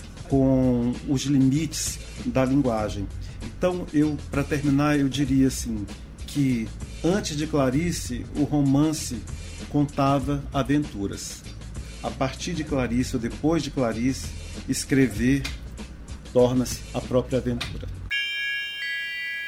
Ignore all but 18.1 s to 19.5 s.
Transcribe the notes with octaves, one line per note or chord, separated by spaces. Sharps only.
G#6 C#7 D7 F7 G7
B6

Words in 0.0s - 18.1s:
com os limites da linguagem. Então eu, para terminar, eu diria assim que antes de Clarice o romance contava aventuras. A partir de Clarice ou depois de Clarice, escrever torna-se a própria aventura.